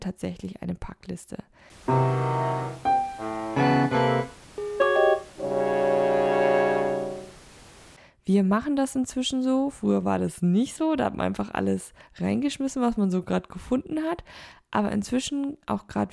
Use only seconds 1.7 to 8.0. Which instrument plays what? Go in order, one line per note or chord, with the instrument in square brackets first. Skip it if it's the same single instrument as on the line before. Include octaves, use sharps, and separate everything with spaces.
[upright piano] C3 [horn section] D#3 E3 F#3
[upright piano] G5
[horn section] A2
[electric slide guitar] C#3 E3 B3 [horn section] F#3 B4 A5
[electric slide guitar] C3 A#3 [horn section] A4 B4
[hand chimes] G#4
[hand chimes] F#4 G#4 D6 [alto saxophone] C#5
[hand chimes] G4 D#5 G5
[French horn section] C#3 G3 D#4 F#4 C#5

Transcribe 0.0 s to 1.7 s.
tatsächlich eine Packliste.